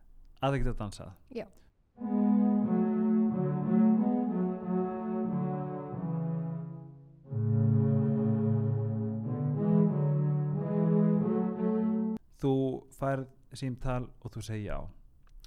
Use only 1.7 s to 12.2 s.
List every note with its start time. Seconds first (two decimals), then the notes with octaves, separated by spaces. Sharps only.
1.99 G#3 B3
2.65 F#3 A3
3.31 D3 F#3
3.64 F#3 A3
3.97 G#3 B3
4.30 F#3 A3
4.63 F#3 A3
5.29 D3 F#3
5.94 C#3 E3
7.27 A2 C#3
9.24 B2 D3
9.57 E3 G#3
9.90 D3 F#3
10.56 E3 G#3
11.22 F#3 A3
11.54 F#3 A3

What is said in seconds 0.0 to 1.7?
að það geta dansað já,